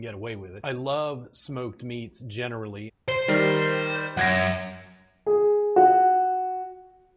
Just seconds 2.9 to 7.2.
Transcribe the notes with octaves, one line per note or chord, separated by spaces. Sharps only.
C5
D#3 G3 A#4
F#2 F#5 G#6 A#6
G#4
F#4